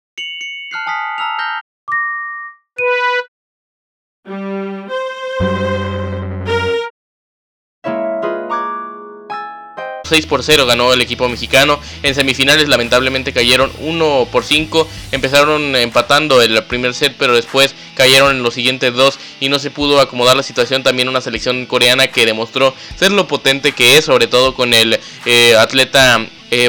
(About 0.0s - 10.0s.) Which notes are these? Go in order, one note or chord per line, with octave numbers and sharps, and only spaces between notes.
C#7 F7 F#7
C#7
A5 F6 F#6 C7
G#5 A5 D#6 F6 B6
A5 A#5 E6 F6 F7
F6 G6 A#6 G7
D6 A#6
B4 D#7
G3
C5
F#2 F#3 G3
A#4
G#3 A#3 E4 C#5 E5
F4 G#4 B4 D#5
A#5 C#6 D6 F#6 G#6
G#5 E6 A6
C5 D#5 G5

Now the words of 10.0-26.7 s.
6 por 0 ganó el equipo mexicano. En semifinales lamentablemente cayeron 1 por 5. Empezaron empatando el primer set, pero después cayeron en los siguientes dos y no se pudo acomodar la situación. También una selección coreana que demostró ser lo potente que es, sobre todo con el eh, atleta eh,